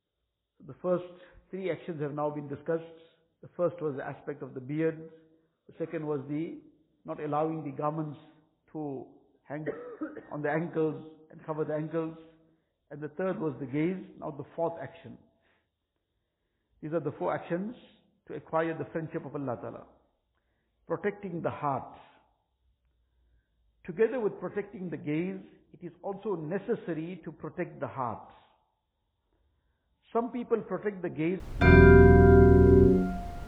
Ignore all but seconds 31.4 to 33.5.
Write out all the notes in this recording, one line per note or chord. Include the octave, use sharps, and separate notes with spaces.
E1 F#2 B3 G4 F5